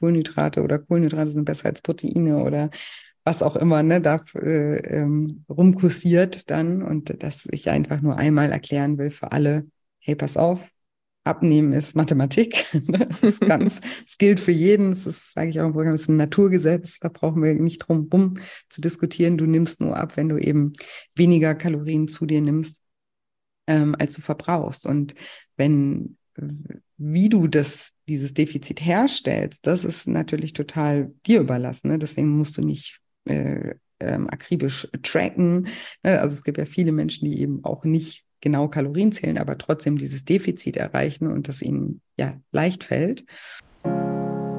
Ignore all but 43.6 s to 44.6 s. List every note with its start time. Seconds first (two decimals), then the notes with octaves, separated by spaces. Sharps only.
43.84 C#3 F3 G#3 C#4 F4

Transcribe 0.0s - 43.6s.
Kohlenhydrate oder Kohlenhydrate sind besser als Proteine oder was auch immer, ne, da äh, ähm, rumkursiert dann und dass ich einfach nur einmal erklären will für alle, hey, pass auf, Abnehmen ist Mathematik. Es ist ganz, es gilt für jeden. Es ist, sage ich auch im Programm, es ist ein Naturgesetz. Da brauchen wir nicht drum rum zu diskutieren. Du nimmst nur ab, wenn du eben weniger Kalorien zu dir nimmst ähm, als du verbrauchst. Und wenn, wie du das, dieses Defizit herstellst, das ist natürlich total dir überlassen. Ne? Deswegen musst du nicht äh, ähm, akribisch tracken. Ne? Also es gibt ja viele Menschen, die eben auch nicht genau Kalorien zählen, aber trotzdem dieses Defizit erreichen und das ihnen ja leicht fällt.